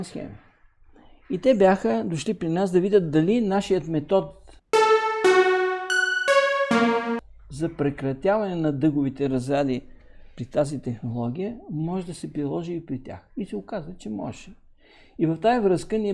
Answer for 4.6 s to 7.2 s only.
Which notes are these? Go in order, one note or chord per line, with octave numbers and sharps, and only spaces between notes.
A4
F#4
F#6
C#5
A#3